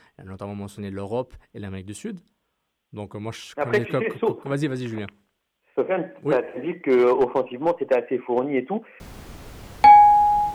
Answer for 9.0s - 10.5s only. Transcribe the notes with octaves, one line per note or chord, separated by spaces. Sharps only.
G#5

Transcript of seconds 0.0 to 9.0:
Il a notamment mentionné l'Europe et l'Amérique du Sud. Donc euh, moi, je Après, connais tu sais, Vas-y, vas-y, Julien. Sofiane, Oui. tu as dit que euh, offensivement c'était assez fourni et tout,